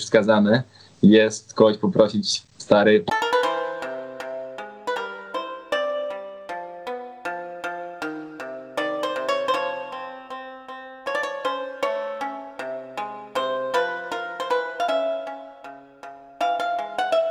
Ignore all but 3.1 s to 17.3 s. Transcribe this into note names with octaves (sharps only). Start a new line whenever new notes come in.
A4
A#4
B4
E3 C5
C3
C3
G#3
B4
G3 A#4
E4 C5
C4 D5
G3
F3
B3
F3
F3
D#3
C3
D#3 D5
C5
C3
C#5
C5
F3 C#5
C4
C4
C4
F3 C#5
D5
C#5
C#4 C5
A3 C#5
C#4
C3
G#3
C3 C5
F3 B4
F4 A#4
C5
E3 B4
F5
C#4 E5
C#4
C#3
C#3
E3 F5
F5
G#3
F#5
E5